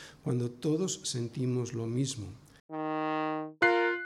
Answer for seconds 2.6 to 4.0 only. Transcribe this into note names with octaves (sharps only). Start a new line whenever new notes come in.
D#3
F4 A#4 F#6 C7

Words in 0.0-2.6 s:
cuando todos sentimos lo mismo,